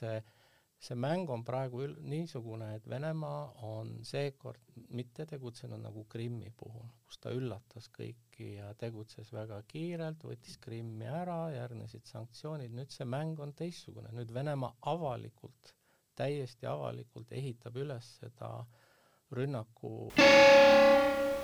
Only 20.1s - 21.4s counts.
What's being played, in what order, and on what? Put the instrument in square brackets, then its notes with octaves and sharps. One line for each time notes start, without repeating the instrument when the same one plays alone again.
[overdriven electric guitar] D4 C#5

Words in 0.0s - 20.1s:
see, see mäng on praegu ül-, niisugune, et Venemaa on seekord mitte tegutsenud nagu Krimmi puhul, kus ta üllatas kõiki ja tegutses väga kiirelt, võttis Krimmi ära, järgnesid sanktsioonid, nüüd see mäng on teistsugune, nüüd Venemaa avalikult, täiesti avalikult ehitab üles seda rünnaku